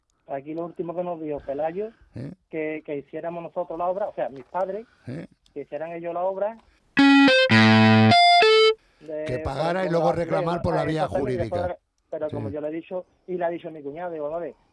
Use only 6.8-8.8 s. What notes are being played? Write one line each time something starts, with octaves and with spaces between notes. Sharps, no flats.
C#4
C5
A2
F5
A4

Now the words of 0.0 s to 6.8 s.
Aquí lo último que nos dijo Pelayo, ¿Eh? que, que hiciéramos nosotros la obra, o sea, mis padres, ¿Eh? que hicieran ellos la obra.